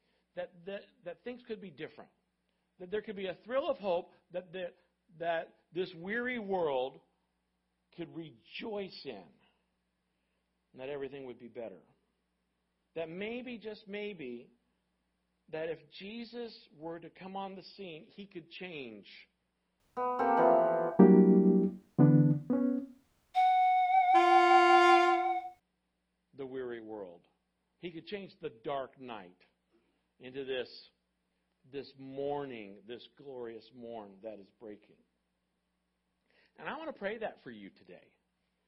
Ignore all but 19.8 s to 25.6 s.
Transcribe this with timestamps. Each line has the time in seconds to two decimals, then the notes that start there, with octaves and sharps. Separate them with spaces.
19.97 B3
20.19 A#3 C4 G4 A4
20.37 E3 F3 B3
20.99 F#3 G3 A#3 D4 E4 G4
21.99 D3 E3 B3 D4
22.50 B3 C#4
23.35 F#5
24.15 F4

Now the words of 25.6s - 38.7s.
the weary world. He could change the dark night into this, this morning, this glorious morn that is breaking. And I want to pray that for you today.